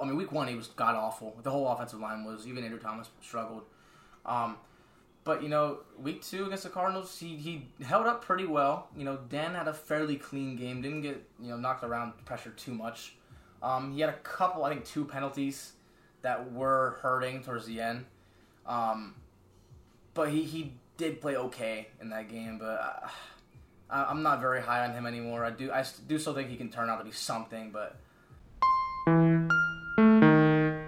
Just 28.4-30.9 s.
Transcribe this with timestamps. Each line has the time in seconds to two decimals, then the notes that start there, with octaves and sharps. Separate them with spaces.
28.62 C6
29.07 E3
29.50 F6
29.98 A3
30.22 D#3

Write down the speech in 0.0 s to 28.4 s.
I mean, week one he was god awful. The whole offensive line was. Even Andrew Thomas struggled. Um, but you know, week two against the Cardinals, he, he held up pretty well. You know, Dan had a fairly clean game. Didn't get you know knocked around, pressured too much. Um, he had a couple, I think, two penalties that were hurting towards the end. Um, but he, he did play okay in that game. But uh, I, I'm not very high on him anymore. I do I do still think he can turn out to be something, but